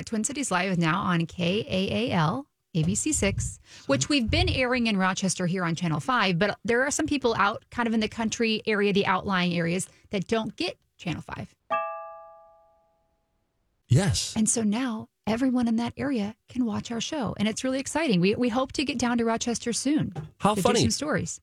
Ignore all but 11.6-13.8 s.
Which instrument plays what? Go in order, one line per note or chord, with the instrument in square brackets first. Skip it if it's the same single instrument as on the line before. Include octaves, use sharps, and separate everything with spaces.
[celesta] E5 G#5 D6 G#6 E7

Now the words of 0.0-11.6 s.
Twin Cities Live is now on KAAL. ABC6, which we've been airing in Rochester here on Channel 5, but there are some people out kind of in the country area, the outlying areas that don't get Channel 5.